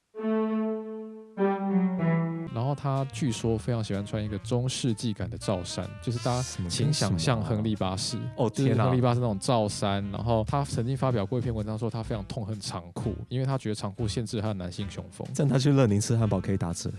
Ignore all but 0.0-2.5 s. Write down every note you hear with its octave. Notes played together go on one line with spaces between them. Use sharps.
A3
G3
F#3
E3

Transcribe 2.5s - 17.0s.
然后他据说非常喜欢穿一个中世纪感的罩衫，就是大家请想象亨利八世哦，天哪，亨利八世那种罩衫。然后他曾经发表过一篇文章，说他非常痛恨长裤，因为他觉得长裤限制他的男性雄风。这样他去乐宁吃汉堡可以打折。